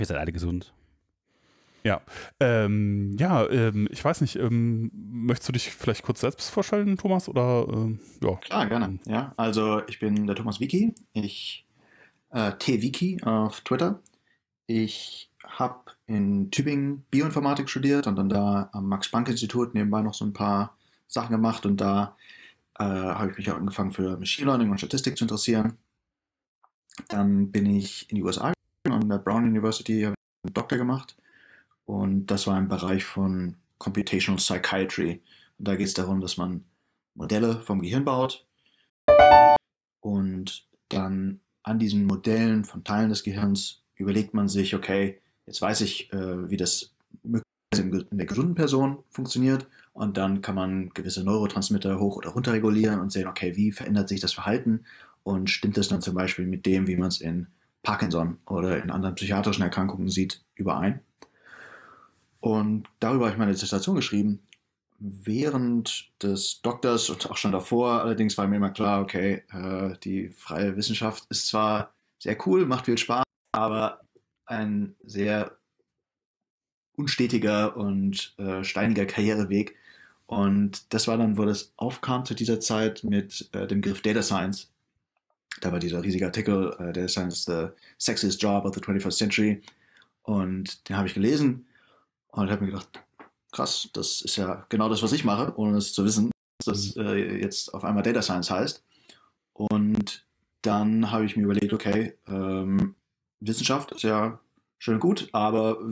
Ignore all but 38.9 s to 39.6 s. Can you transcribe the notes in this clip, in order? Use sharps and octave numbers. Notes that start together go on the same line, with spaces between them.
D5
F#5
A5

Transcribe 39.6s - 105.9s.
und dann an diesen Modellen von Teilen des Gehirns überlegt man sich, okay, jetzt weiß ich, äh, wie das in der gesunden Person funktioniert und dann kann man gewisse Neurotransmitter hoch oder runter regulieren und sehen, okay, wie verändert sich das Verhalten und stimmt das dann zum Beispiel mit dem, wie man es in Parkinson oder in anderen psychiatrischen Erkrankungen sieht, überein. Und darüber habe ich meine Dissertation geschrieben. Während des Doktors und auch schon davor, allerdings war mir immer klar, okay, äh, die freie Wissenschaft ist zwar sehr cool, macht viel Spaß, aber ein sehr unstetiger und äh, steiniger Karriereweg. Und das war dann, wo das aufkam zu dieser Zeit mit äh, dem Begriff Data Science. Da war dieser riesige Artikel, äh, Data Science, the sexiest job of the 21st century. Und den habe ich gelesen und habe mir gedacht, krass, das ist ja genau das, was ich mache, ohne es zu wissen, dass das äh, jetzt auf einmal Data Science heißt. Und dann habe ich mir überlegt, okay, ähm, Wissenschaft ist ja schön gut, aber